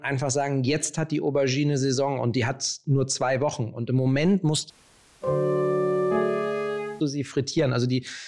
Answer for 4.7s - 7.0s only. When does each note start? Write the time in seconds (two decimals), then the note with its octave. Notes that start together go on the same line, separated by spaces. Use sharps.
5.24 D3 F#3 C5 D5
6.12 A3 G#4